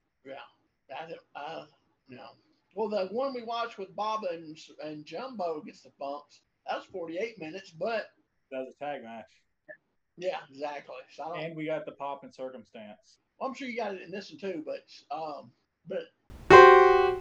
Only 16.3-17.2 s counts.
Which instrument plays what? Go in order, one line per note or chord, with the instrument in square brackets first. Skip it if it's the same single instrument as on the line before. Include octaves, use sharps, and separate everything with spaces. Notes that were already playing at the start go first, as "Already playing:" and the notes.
[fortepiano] F#4 G4 C5